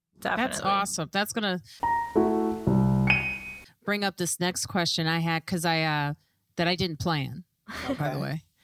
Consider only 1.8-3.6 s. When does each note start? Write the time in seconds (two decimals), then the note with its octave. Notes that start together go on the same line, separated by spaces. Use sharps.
1.83 A#5
2.16 A3 E4 F#4
2.67 C2
3.07 C#7 D#7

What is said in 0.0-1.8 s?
Definitely. that's awesome that's gonna